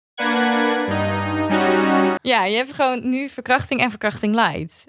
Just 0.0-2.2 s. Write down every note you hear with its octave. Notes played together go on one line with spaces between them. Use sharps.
A#3 D4 B4 F#5 G#6
G2 D#4
G3 C#4 D#4 F#4